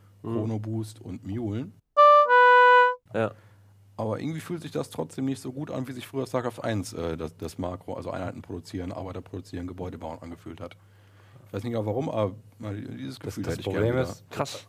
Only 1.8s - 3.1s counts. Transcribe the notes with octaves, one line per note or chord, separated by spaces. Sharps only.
D5
B4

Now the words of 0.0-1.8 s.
Mhm. Chrono Boost und Mulen.